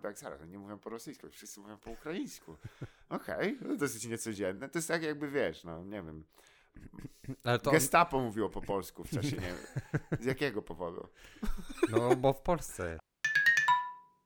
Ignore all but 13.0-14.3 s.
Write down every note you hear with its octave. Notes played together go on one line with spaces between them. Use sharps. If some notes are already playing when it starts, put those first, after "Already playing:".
A6
G#6
A#6
A6
B5